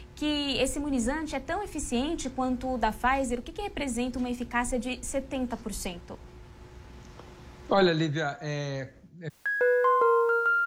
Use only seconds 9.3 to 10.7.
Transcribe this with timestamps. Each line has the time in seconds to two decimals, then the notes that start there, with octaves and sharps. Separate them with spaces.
9.46 G#6
9.61 B4
9.84 C6
10.01 A#4
10.29 F6
10.46 F6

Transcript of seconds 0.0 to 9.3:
que esse imunizante é tão eficiente quanto o da Pfizer? O que, que representa uma eficácia de 70%? Olha, Lívia, é, é